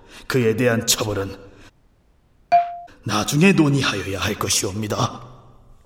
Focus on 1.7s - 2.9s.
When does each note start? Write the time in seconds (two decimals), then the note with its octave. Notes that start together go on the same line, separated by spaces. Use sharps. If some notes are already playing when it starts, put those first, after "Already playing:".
2.52 F5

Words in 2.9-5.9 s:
나중에 논의하여야 할 것이옵니다.